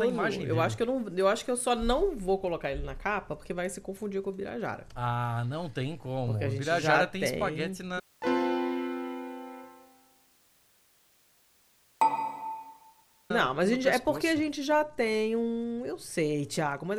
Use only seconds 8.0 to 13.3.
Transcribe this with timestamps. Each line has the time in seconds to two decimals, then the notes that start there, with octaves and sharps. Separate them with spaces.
8.22 C4 F4 B4 A5
12.01 A5